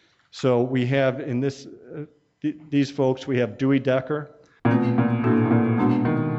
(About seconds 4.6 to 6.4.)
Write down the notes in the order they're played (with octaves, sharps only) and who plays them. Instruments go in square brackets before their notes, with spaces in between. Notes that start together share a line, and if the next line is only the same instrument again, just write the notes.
[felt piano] A#2
[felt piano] B2 [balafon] A3 C4 F4
[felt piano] A#2
[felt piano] A2 [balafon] A#3 D4 F#4
[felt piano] A2
A#2
[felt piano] B2 [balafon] G#3 B3 D4 F#4
[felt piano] D#3